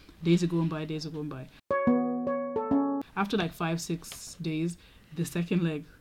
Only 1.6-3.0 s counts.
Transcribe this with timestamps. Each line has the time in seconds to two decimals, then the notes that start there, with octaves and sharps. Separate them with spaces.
1.71 C#5
1.87 B3
2.27 C#5
2.56 A4
2.71 C#4